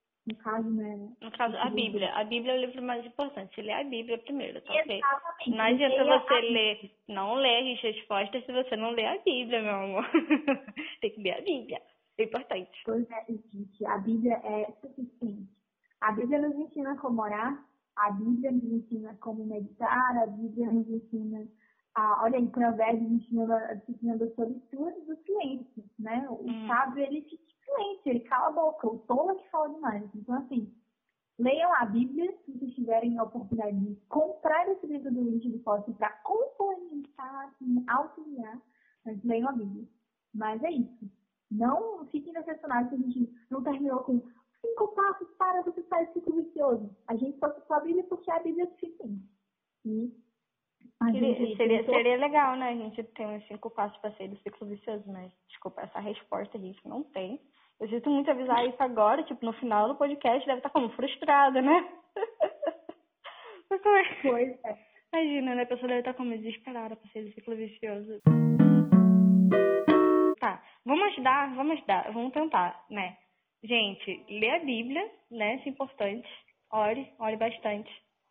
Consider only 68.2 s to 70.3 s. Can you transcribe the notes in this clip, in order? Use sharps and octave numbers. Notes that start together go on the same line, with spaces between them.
D#3 A#3
E3 G#3 B3 C#4 D4
F#3 A3
F4 G4 B4 D#5
D#4 E4 F#4 A4 D#5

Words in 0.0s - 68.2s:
No caso, né? No caso, a Bíblia. A Bíblia é o livro mais importante. Você lê a Bíblia primeiro, tá ok? Exatamente. Não adianta você ler, não ler as respostas se você não ler a Bíblia, meu amor. Tem que ler a Bíblia. É importante. Pois é, gente, a Bíblia é suficiente. A Bíblia nos ensina como orar, a Bíblia nos ensina como meditar, a Bíblia nos ensina a, olha, em Provérbios ensina a disciplina da solitude do silêncio, né? O Hum. sábio, ele fica silêncio, ele cala a boca, o tolo é que fala demais. Então, assim, leiam a Bíblia, se vocês tiverem a oportunidade de comprar esse livro do Luiz de Fóssil para complementar, assim, auxiliar, mas leiam a Bíblia. Mas é isso. Não fiquem decepcionados se a gente não terminou com cinco passos para você sair do ciclo vicioso. A gente só a Bíblia porque a Bíblia é suficiente. E gente seria, seria legal, né? A gente tem uns cinco passos para sair do ciclo vicioso, mas, desculpa, essa resposta a gente não tem. Eu sinto muito avisar isso agora, tipo, no final do podcast deve estar como frustrada, né? Mas como é- Pois é. Imagina, né? A pessoa deve estar como desesperada pra sair do ciclo vicioso.